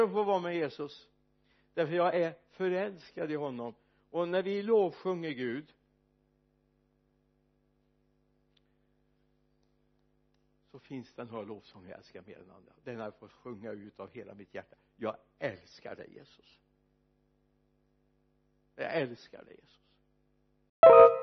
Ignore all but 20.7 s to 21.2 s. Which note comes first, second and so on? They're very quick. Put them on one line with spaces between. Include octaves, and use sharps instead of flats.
E5 C5 A#4 D#6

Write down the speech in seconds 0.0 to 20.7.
att få vara med Jesus därför jag är förälskad i honom. Och när vi lovsjunger Gud så finns det här lovsången jag älskar mer än andra. Den har jag fått sjunga ut av hela mitt hjärta. Jag älskar dig Jesus. Jag älskar dig Jesus.